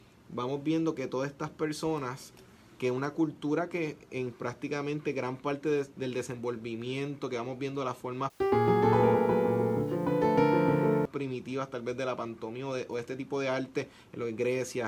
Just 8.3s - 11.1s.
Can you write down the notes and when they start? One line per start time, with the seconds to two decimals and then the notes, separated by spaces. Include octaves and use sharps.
8.40 G4
8.52 A#2 G#4
8.67 F#3 G#4
8.82 A#2 A4
8.93 B4
8.98 A3 A#4
9.14 A#2 B4
9.29 F#3 B4
9.45 A#2
9.60 A3
9.76 D3
9.91 F3
10.06 D3 B4
10.22 A3 A4
10.37 D3 A#4
10.53 F3
10.68 D3
10.83 A3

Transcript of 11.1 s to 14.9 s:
primitivas tal vez de la pantomima o, este tipo de arte, en lo de Grecia,